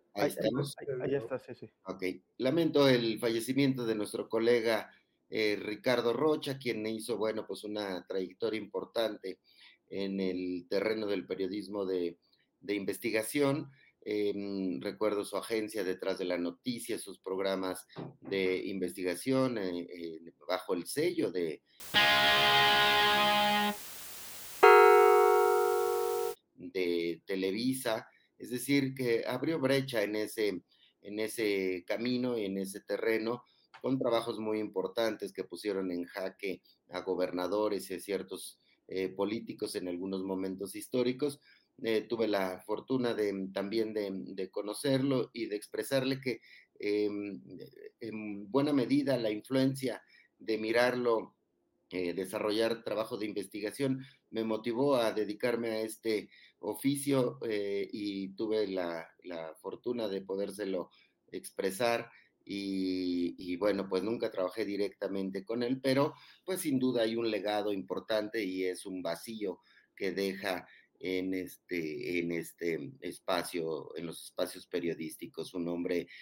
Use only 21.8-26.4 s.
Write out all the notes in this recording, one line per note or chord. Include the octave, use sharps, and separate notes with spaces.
G#3 F4
F#4 G#4 A#4 F#5 A#5 E6